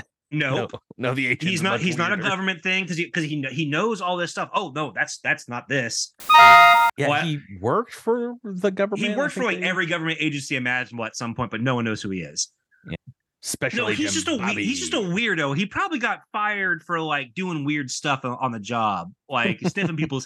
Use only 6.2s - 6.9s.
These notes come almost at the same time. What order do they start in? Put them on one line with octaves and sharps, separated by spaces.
D#6 A#5 F5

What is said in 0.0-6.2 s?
no, no, no the agent. He's not. He's weirder. not a government thing because he because he he knows all this stuff. Oh no, that's that's not this.